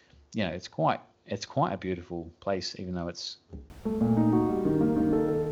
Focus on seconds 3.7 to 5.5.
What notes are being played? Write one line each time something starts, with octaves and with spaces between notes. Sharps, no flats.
A3
A#2
D#4
F#4
G3
D#3
A#3
D#3
A4
A4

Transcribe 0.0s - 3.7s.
you know, it's quite it's quite a beautiful place, even though it's